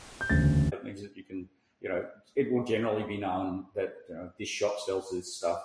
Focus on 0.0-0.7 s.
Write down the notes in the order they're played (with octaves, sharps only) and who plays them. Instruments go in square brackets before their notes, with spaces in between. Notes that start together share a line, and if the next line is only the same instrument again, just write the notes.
[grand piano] G6
E1 D2 C#3 A6